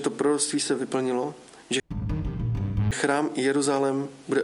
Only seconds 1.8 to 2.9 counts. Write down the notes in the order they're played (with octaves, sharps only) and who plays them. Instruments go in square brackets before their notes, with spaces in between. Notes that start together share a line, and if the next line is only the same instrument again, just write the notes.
[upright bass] D#1 G#1
F#2 D#3
C3 F3
A#2
G2 C3
G#2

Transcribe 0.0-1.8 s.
to proroctví se vyplnilo, že